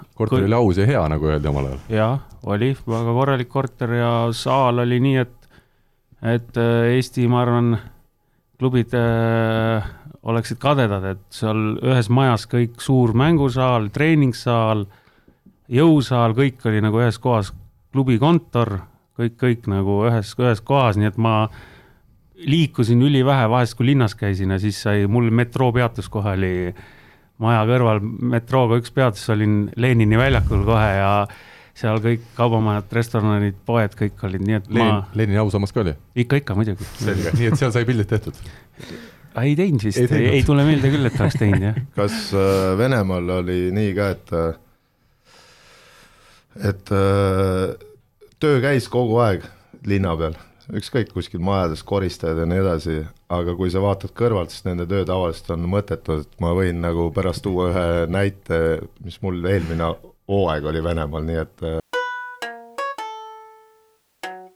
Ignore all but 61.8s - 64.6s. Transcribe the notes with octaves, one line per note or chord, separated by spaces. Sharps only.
B4
A#3
C#5
A4
F#3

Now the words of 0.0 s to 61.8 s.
korter oli aus ja hea, nagu öeldi omal ajal. jah, oli väga korralik korter ja saal oli nii, et, et äh, Eesti, ma arvan, klubid äh, oleksid kadedad, et seal ühes majas kõik suur mängusaal, treeningsaal, jõusaal, kõik oli nagu ühes kohas, klubi kontor, kõik, kõik nagu ühes, ühes kohas, nii et ma liikusin ülivähe, vahest kui linnas käisin ja siis sai, mul metroo peatus kohe oli maja kõrval, metrooga üks peatus, olin Lenini väljakul kohe ja seal kõik kaubamajad, restoranid, poed, kõik olid, nii et Lenin, ma. Lenini ausammas ka oli? ikka, ikka muidugi. selge, nii et seal sai pildid tehtud ei teinud vist, ei, ei tule meelde küll, et oleks teinud, jah. kas äh, Venemaal oli nii ka, et äh, et äh, töö käis kogu aeg linna peal, ükskõik kuskil majades, koristajad ja nii edasi, aga kui sa vaatad kõrvalt, siis nende töö tavaliselt on mõttetu, et ma võin nagu pärast tuua ühe näite, mis mul eelmine hooaeg oli Venemaal, nii et